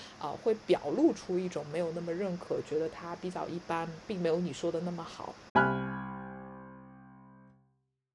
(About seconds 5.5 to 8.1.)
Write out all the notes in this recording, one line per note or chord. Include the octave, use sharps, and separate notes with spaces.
C2 G#5 B5 F6 F#6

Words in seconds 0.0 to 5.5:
啊、会表露出一种没有那么认可，觉得他比较一般，并没有你说的那么好。